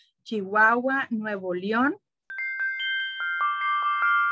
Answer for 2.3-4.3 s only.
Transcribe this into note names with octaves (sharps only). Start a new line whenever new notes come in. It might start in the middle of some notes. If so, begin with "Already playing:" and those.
Already playing: G6
C7
G6
G7
G7
F6
D6
C7
D6
F6